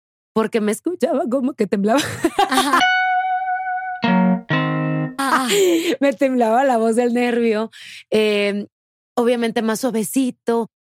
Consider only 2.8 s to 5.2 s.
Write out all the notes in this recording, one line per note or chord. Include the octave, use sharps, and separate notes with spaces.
F#5
F#3 A#3
D#3 C4